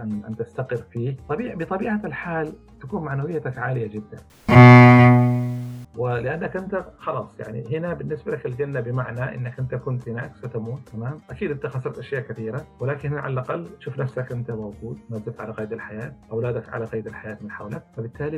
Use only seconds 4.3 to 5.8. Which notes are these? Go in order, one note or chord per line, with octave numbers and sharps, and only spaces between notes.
B2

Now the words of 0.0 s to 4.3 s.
ان أن تستقر فيه، طبيعي بطبيعة الحال تكون معنويتك عالية جدا.